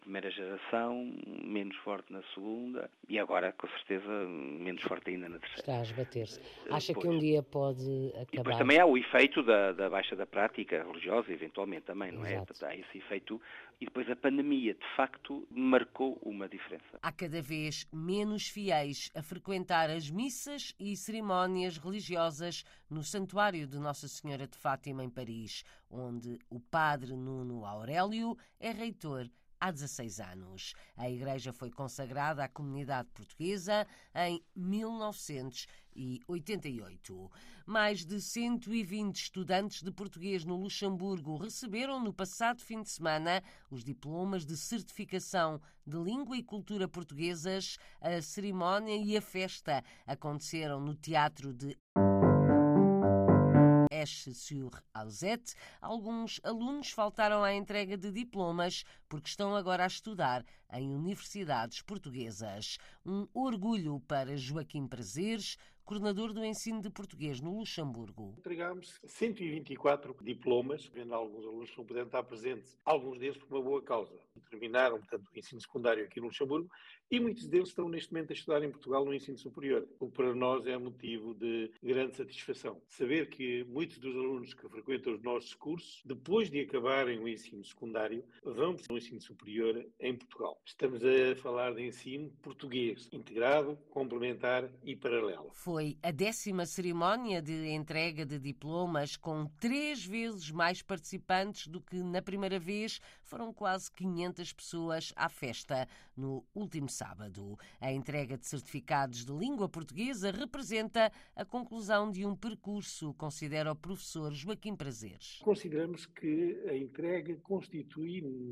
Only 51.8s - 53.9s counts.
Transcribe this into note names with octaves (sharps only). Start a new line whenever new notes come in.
G2
G1
D3
G3
G2
G1
D3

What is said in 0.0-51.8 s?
primeira geração, menos forte na segunda e agora, com certeza, menos forte ainda na terceira. Está a esbater-se. Eh, Acha pois. que um dia pode acabar? E depois também há o efeito da, da baixa da prática religiosa, eventualmente também, não é? Exato. é? Há esse efeito. E depois a pandemia, de facto, marcou uma diferença. Há cada vez menos fiéis a frequentar as missas e cerimónias religiosas no Santuário de Nossa Senhora de Fátima, em Paris onde o padre Nuno Aurélio é reitor há 16 anos. A igreja foi consagrada à comunidade portuguesa em 1988. Mais de 120 estudantes de português no Luxemburgo receberam no passado fim de semana os diplomas de certificação de língua e cultura portuguesas. A cerimónia e a festa aconteceram no Teatro de